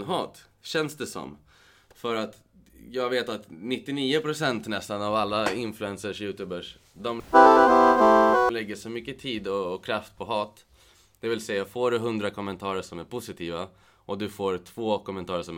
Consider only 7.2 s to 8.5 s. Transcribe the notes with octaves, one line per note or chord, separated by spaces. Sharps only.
C4 E4 G4 B4
A4
B4
B3 E4 G4 C5
A3 E4 G4
F#4 B4